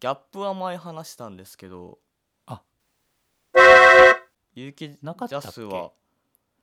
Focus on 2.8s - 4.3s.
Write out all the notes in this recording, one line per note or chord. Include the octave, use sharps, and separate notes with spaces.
F#4 C5 E5